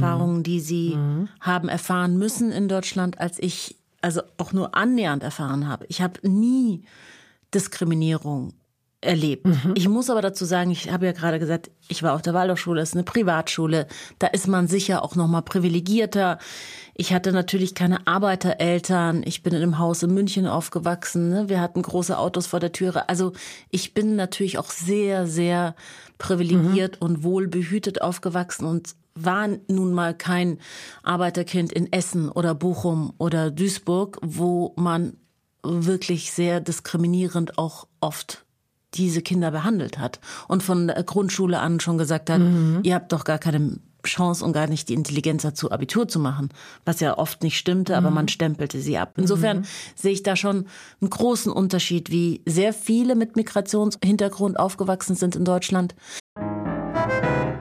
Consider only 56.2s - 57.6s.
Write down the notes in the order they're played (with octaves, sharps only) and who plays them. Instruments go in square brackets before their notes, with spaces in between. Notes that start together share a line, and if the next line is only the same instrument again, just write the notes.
[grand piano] G#2 E3 G#3
A1 A2 G#3 D4
[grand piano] B1 A2 G#3 [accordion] E4
[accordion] C5
[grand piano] D2 C3 E3 G#3 C4 [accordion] B4